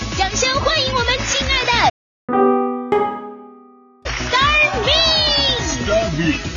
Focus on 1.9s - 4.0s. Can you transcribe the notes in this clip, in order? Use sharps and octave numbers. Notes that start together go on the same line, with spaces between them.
B3 G4
G#4